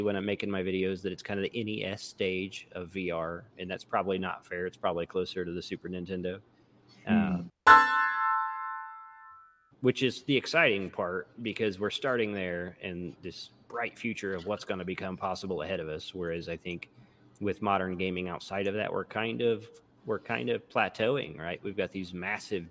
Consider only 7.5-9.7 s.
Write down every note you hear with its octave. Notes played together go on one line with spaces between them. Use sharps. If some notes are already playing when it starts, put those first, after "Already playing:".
A5 C6 E6 F#6 G#6 A6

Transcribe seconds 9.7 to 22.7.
which is the exciting part because we're starting there and this bright future of what's going to become possible ahead of us. Whereas I think with modern gaming outside of that, we're kind of we're kind of plateauing. Right, we've got these massive